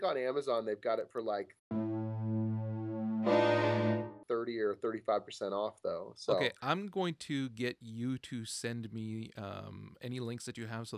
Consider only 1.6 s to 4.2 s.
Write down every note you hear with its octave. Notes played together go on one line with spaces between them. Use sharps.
A2
G#3 D4 D#4 F4 B4 D5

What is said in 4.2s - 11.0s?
thirty or thirty five percent off though. So okay, I'm going to get you to send me um, any links that you have so